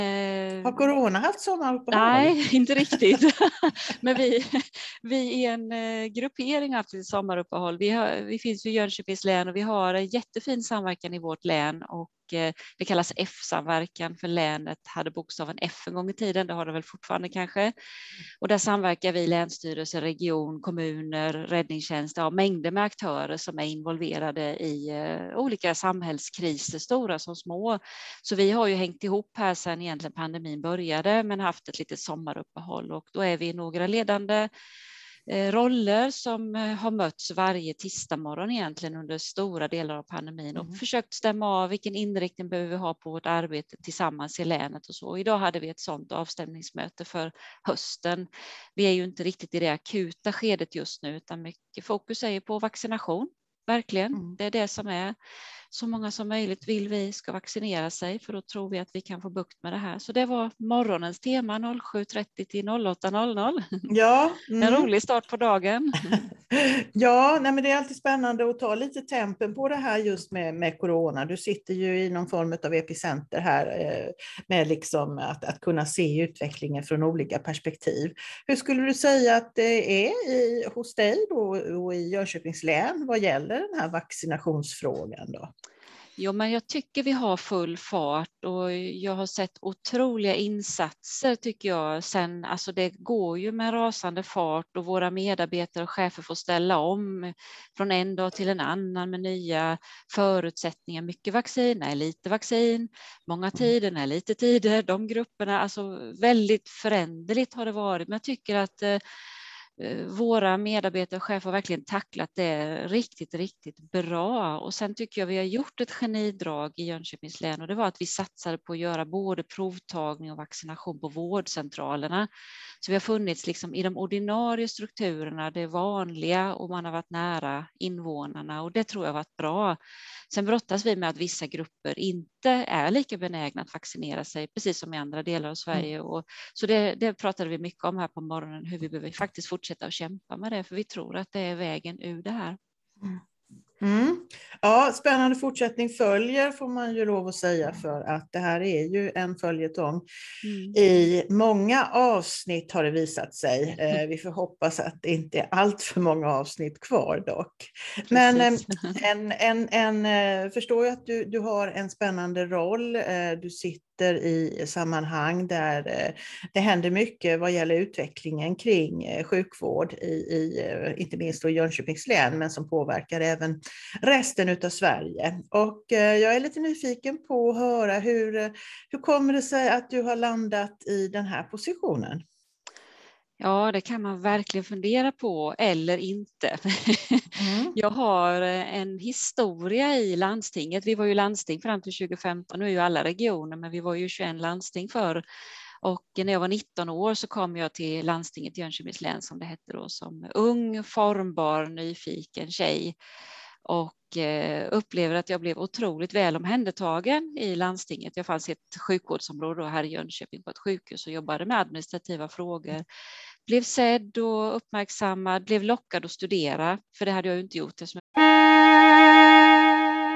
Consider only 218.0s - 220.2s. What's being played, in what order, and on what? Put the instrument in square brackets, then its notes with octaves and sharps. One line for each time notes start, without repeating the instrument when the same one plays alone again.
[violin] D#4 G#5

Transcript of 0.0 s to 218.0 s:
Eh, har corona haft sommaruppehåll? Nej, inte riktigt. men vi, vi i en eh, gruppering har haft lite sommaruppehåll. Vi, har, vi finns i Jönköpings län och vi har en jättefin samverkan i vårt län och Eh, det kallas F-samverkan för länet hade bokstaven F en gång i tiden, det har det väl fortfarande kanske. Och där samverkar vi länsstyrelse, region, kommuner, räddningstjänst, ja, mängder med aktörer som är involverade i eh, olika samhällskriser, stora som små. Så vi har ju hängt ihop här sedan egentligen pandemin började, men haft ett litet sommaruppehåll och då är vi några ledande roller som eh, har mötts varje tisdagmorgon egentligen under stora delar av pandemin och mm. försökt stämma av vilken inriktning behöver vi ha på vårt arbete tillsammans i länet och så. Idag hade vi ett sådant avstämningsmöte för hösten. Vi är ju inte riktigt i det akuta skedet just nu utan mycket fokus är på vaccination verkligen. Mm. Det är det som är. Så många som möjligt vill vi ska vaccinera sig för då tror vi att vi kan få bukt med det här. Så det var morgonens tema 07.30 till 08.00. Ja, mm. En rolig start på dagen. ja, nej men det är alltid spännande att ta lite tempen på det här just med, med corona. Du sitter ju i någon form av epicenter här eh, med liksom att, att kunna se utvecklingen från olika perspektiv. Hur skulle du säga att det är i, hos dig då, och i Jönköpings län vad gäller den här vaccinationsfrågan? Då? Jo, men jag tycker vi har full fart och jag har sett otroliga insatser tycker jag. Sen, alltså det går ju med rasande fart och våra medarbetare och chefer får ställa om från en dag till en annan med nya förutsättningar. Mycket vaccin, nej, lite vaccin, många mm. tider, nej, lite tider. De grupperna, alltså väldigt föränderligt har det varit. Men jag tycker att eh, Eh, våra medarbetare och chefer har verkligen tacklat det riktigt, riktigt bra. Och sen tycker jag vi har gjort ett genidrag i Jönköpings län och det var att vi satsade på att göra både provtagning och vaccination på vårdcentralerna. Så vi har funnits liksom i de ordinarie strukturerna, det vanliga och man har varit nära invånarna och det tror jag har varit bra. Sen brottas vi med att vissa grupper inte är lika benägna att vaccinera sig, precis som i andra delar av Sverige. Mm. Och, så det, det pratade vi mycket om här på morgonen, hur vi behöver faktiskt fortsätta att kämpa med det, för vi tror att det är vägen ur det här. Mm. Mm. Ja, spännande fortsättning följer får man ju lov att säga för att det här är ju en följetong. Mm. I många avsnitt har det visat sig. Eh, vi får hoppas att det inte är allt för många avsnitt kvar dock. Men eh, en, en, en, eh, förstår ju att du, du har en spännande roll. Eh, du sitter i sammanhang där det händer mycket vad gäller utvecklingen kring sjukvård, i, i, inte minst i Jönköpings län, men som påverkar även resten av Sverige. Och jag är lite nyfiken på att höra hur, hur kommer det sig att du har landat i den här positionen? Ja, det kan man verkligen fundera på eller inte. Mm. Jag har en historia i landstinget. Vi var ju landsting fram till 2015, nu är ju alla regioner, men vi var ju 21 landsting för Och när jag var 19 år så kom jag till landstinget Jönköpings län som det hette då som ung, formbar, nyfiken tjej och eh, upplever att jag blev otroligt väl omhändertagen i landstinget. Jag fanns i ett sjukvårdsområde här i Jönköping på ett sjukhus och jobbade med administrativa frågor. Blev sedd och uppmärksammad, blev lockad att studera, för det hade jag inte gjort eftersom